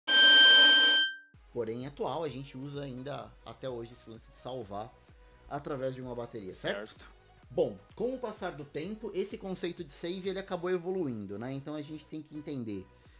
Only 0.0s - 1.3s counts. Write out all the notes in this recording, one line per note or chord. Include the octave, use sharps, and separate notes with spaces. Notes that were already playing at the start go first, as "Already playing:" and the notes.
G6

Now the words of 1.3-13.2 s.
porém atual. A gente usa ainda até hoje esse lance de salvar através de uma bateria, certo? certo? Bom, com o passar do tempo, esse conceito de save ele acabou evoluindo, né? Então a gente tem que entender